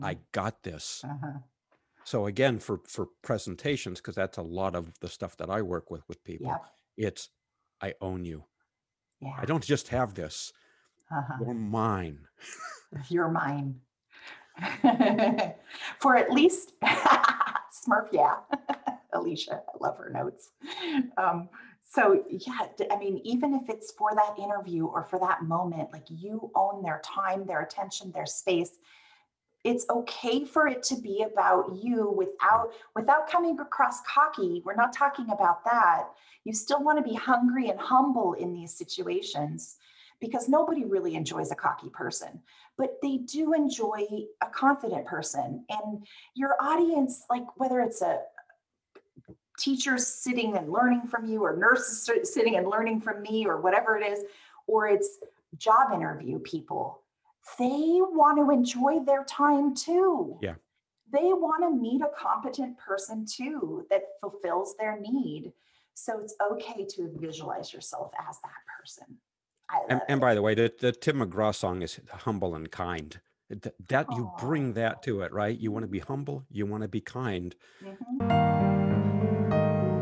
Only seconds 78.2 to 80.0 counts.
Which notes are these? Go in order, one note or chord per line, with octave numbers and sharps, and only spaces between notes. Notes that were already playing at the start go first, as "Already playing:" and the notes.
Already playing: G2 A#3
D#3 F5
G3
G#2
A3
D#3 D#5
F#3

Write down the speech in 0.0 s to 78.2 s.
I got this. Uh-huh. So again, for for presentations, because that's a lot of the stuff that I work with with people, yep. it's I own you. Yeah. I don't just have this. Uh-huh. You're mine. You're mine. for at least Smurf, yeah. Alicia, I love her notes. Um, so yeah, I mean, even if it's for that interview or for that moment, like you own their time, their attention, their space, it's okay for it to be about you without without coming across cocky. We're not talking about that. You still want to be hungry and humble in these situations because nobody really enjoys a cocky person but they do enjoy a confident person. And your audience like whether it's a teachers sitting and learning from you or nurses sitting and learning from me or whatever it is or it's job interview people they want to enjoy their time too. Yeah. They want to meet a competent person too that fulfills their need. So it's okay to visualize yourself as that person. And, and, by the way, the, the Tim McGraw song is humble and kind. That, that you bring that to it, right? You want to be humble, you want to be kind. Mm-hmm.